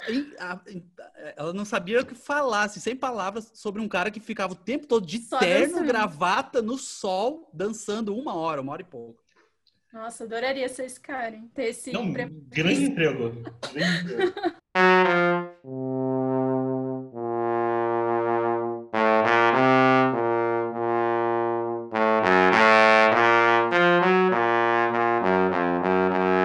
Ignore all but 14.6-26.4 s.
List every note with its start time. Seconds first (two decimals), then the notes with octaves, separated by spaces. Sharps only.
14.75 F#3
15.05 F3
15.65 C3
17.14 A#2
18.93 A2
19.24 A#2
19.53 C3
20.13 A#2
20.73 A#2
21.92 A2
22.22 F#2
22.52 A2
23.12 A#2
23.72 F3
24.01 F#3
24.32 A#2
24.91 A#2
25.21 F#2
25.51 F2
25.81 F#2
26.11 F#2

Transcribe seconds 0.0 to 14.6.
em- a- em- ela não sabia o que falar, assim, sem palavras, sobre um cara que ficava o tempo todo de Só terno, dançando. gravata, no sol, dançando uma hora, uma hora e pouco. Nossa, adoraria ser esse cara, hein? Ter esse Não, pre- grande emprego. Grande emprego.